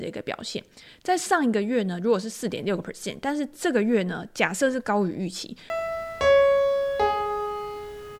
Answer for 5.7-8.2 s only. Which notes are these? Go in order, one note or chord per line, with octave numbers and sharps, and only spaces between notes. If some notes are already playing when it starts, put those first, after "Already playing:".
Already playing: E5
C#5
G#4